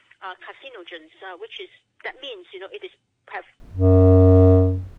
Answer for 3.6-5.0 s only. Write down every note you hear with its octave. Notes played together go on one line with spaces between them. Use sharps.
F#2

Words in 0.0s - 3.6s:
uh, carcinogens, uh, which is that means you know it is have